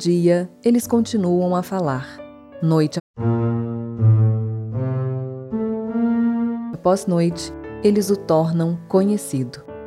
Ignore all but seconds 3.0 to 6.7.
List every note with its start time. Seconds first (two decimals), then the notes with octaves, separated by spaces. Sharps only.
3.20 A#2
3.96 A2
4.74 C3
5.51 A3
5.89 A#3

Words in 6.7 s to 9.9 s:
após noite, eles o tornam conhecido.